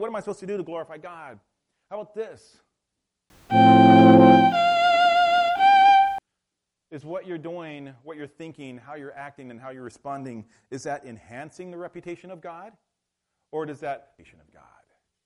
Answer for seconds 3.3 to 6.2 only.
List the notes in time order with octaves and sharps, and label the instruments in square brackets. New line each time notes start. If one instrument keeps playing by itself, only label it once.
[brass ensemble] A2 F3 C4 [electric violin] G5
[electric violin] G5
F5
G5